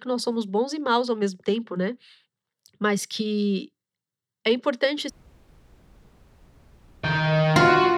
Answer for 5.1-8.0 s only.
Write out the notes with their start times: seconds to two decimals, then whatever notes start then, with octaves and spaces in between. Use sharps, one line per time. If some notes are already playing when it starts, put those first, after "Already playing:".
7.04 D#3 G5
7.56 F4 F#4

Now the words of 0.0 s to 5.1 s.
que nós somos bons e maus ao mesmo tempo, né? Mas que é importante,